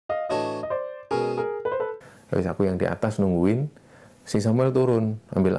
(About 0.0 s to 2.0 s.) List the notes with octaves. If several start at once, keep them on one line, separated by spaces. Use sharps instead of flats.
D#5 F5
A2 E3 A3 D4 F#4 C#5 D#5
D#5
C5 D5
B2 G#3 C#4 G#4 A#4
G#4 A#4
B4
C5
A4 B4